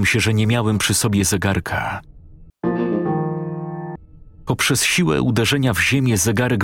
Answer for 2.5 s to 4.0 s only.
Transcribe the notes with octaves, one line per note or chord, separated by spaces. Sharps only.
A#2 F3
A#2
G#2
G#2 D#3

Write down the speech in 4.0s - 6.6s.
Poprzez siłę uderzenia w ziemię zegarek